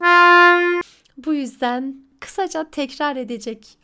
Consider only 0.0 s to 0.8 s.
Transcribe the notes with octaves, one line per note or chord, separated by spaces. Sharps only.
F4